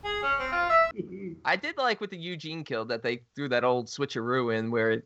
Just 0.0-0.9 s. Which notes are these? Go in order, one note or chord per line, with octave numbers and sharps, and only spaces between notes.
G#4
C#4
C4
F4
E5